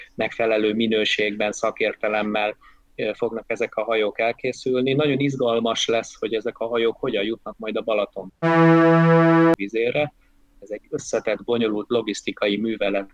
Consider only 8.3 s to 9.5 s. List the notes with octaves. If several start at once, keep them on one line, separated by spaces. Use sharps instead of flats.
E3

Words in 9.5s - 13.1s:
vizére. Ez egy összetett, bonyolult logisztikai művelet